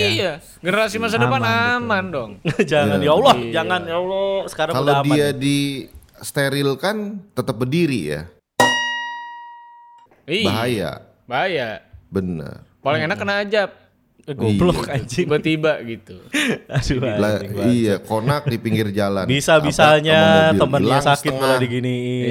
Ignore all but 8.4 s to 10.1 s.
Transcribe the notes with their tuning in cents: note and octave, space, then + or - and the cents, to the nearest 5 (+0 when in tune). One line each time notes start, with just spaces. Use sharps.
A#5 +35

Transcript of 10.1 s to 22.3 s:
Iya. Bahaya. Bahaya. Bener. Paling enak kena ajab goblok Iya. anjing. tiba-tiba gitu. Aduh, banget. iya, konak di pinggir jalan. Bisa bisanya temennya sakit malah diginiin.